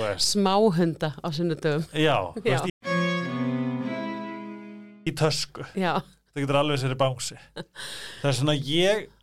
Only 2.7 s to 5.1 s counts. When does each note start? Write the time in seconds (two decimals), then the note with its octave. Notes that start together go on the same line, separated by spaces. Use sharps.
2.84 F3 C#5
3.24 C3 B3
3.79 G#3 E4
4.20 G#3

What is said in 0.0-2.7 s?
smáhunda á sunnudöfum. já, þú veist, Já.